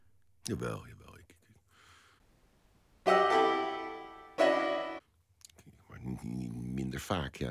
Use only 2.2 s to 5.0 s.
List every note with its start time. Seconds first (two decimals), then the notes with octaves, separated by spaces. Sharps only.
3.06 F#3 G4 D#5 F#5 E6
3.30 E4 G4 A4
4.38 C#4 D4 E4 F#4 D#5